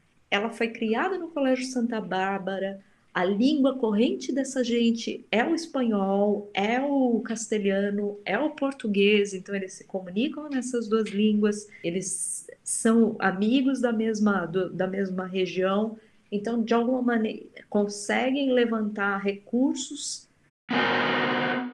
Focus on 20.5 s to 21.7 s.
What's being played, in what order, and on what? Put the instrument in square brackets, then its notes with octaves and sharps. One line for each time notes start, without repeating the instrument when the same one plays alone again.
[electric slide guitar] B3 C4 F#4 A#4 G#5